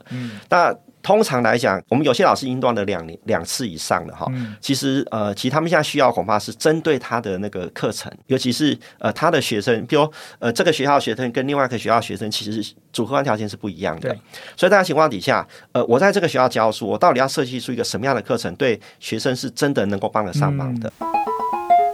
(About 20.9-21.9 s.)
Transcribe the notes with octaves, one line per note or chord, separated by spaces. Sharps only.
E4 B5
G#5
A4 B5
B5
F4 G#5
F5
G#4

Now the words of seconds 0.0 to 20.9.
嗯，那。通常来讲，我们有些老师已经断了两年两次以上了哈。嗯、其实呃，其实他们现在需要恐怕是针对他的那个课程，尤其是呃他的学生，比如呃这个学校的学生跟另外一个学校的学生，其实主客观条件是不一样的。对所以，在情况底下，呃，我在这个学校教书，我到底要设计出一个什么样的课程，对学生是真的能够帮得上忙的。